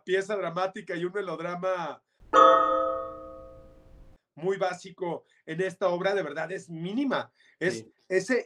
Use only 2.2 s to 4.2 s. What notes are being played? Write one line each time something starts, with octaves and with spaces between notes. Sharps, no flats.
D#4 A#4 C5 E5 C#6 D#6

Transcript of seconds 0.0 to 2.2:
pieza dramática y un melodrama